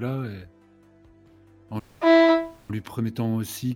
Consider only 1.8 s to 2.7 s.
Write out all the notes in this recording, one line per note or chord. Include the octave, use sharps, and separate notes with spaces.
E4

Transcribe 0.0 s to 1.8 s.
là et en